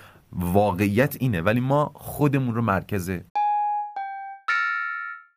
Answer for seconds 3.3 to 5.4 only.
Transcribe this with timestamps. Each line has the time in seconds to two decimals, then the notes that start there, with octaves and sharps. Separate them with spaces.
3.35 G#5
3.96 G5
4.48 E6 F6 A6 A#6 C#7 D7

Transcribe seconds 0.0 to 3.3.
واقعیت اینه. ولی ما خودمون رو مرکز